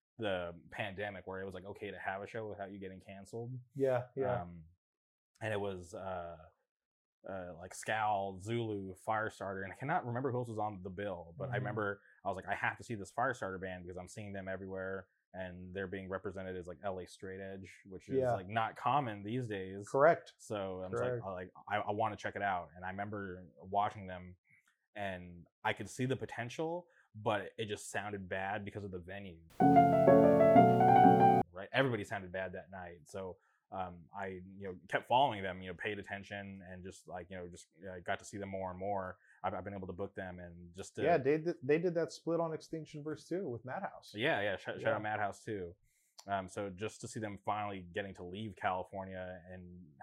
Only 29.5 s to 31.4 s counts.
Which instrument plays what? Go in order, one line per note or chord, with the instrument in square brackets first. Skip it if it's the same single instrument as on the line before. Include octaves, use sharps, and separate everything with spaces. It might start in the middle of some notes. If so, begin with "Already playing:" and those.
[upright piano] F#2 C#3 F3 A3 F#5
F5
E5
F#2 C#3 F3 A3 C#5
D5
E5
B2 F#3 A3 F5
F#5
G5
F#5
B2 F#3 A3 G5
G5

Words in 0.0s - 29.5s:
the pandemic where it was like okay to have a show without you getting canceled. Yeah. Yeah. Um, and it was uh, uh, like Scowl, Zulu, Firestarter, and I cannot remember who else was on the bill, but I Mhm. remember I was like, I have to see this Firestarter band because I'm seeing them everywhere, and they're being represented as like LA Straight Edge, which is Yeah. like not common these days. Correct. So I like, Correct. I like I, I want to check it out, and I remember watching them, and I could see the potential, but it just sounded bad because of the venue,